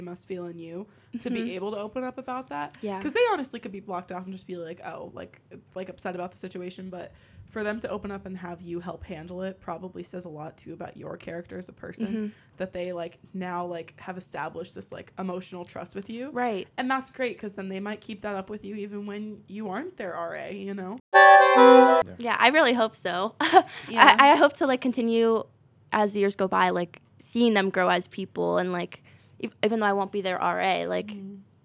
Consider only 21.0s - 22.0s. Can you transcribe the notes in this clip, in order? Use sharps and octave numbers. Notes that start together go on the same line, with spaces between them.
G4 C#5 D5 G5 A5
C5 G5
C4 B4
E5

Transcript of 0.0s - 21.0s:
must feel in you to be able to open up about that. Yeah. Because they honestly could be blocked off and just be like, oh, like like upset about the situation, but for them to open up and have you help handle it probably says a lot too about your character as a person mm-hmm. that they like now like have established this like emotional trust with you. Right. And that's great because then they might keep that up with you even when you aren't their RA, you know?